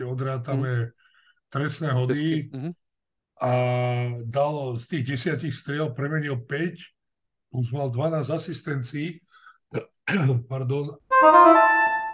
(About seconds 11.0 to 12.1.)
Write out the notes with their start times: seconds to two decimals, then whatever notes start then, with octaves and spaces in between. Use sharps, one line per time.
11.11 C5
11.22 D#4
11.33 F4
11.44 E4
11.55 A5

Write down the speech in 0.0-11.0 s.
odrátame mm. trestné hody mm-hmm. a dal z tých desiatich striel, premenil 5 plus mal 12 asistencií pardon,